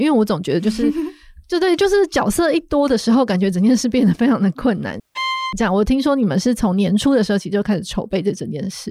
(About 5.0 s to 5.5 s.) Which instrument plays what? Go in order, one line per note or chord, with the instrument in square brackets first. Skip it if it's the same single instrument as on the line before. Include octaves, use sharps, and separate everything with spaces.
[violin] C6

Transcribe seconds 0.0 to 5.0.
因为我总觉得就是。就对，就是角色一多的时候，感觉整件事变得非常的困难。